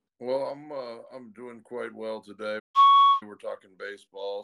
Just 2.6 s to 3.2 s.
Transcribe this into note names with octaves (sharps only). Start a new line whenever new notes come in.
C#6